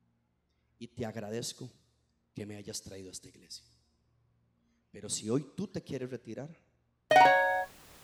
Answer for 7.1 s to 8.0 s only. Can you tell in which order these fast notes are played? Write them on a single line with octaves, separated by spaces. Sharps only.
D#5 F#5 A#5 C#5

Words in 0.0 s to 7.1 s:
y te agradezco que me hayas traído a esta iglesia. Pero si hoy tú te quieres retirar,